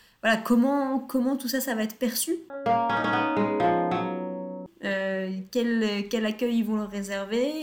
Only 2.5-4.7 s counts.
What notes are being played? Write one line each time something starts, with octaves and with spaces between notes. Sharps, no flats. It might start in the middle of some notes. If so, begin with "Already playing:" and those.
Already playing: C#4
A#3
C#4
D#4
C#4
B3
G#3
F3
F#3